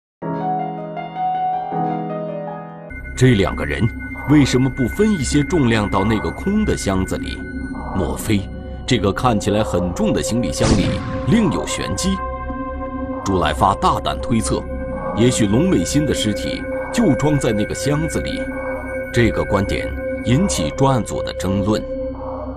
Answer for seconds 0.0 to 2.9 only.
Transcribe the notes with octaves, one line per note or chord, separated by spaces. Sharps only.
E3 G#3 C#4 E4 A#5
F#5
F5
D#5
F5
F#5
F#5
G5
E3 G#3 B3 D#4 F#5
F5
D#5
D5
G#5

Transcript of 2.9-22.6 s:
这两个人为什么不分一些重量到那个空的箱子里？莫非这个看起来很重的行李箱里另有玄机？朱来发大胆推测，也许龙美心的尸体就装在那个箱子里。这个观点引起专案组的争论。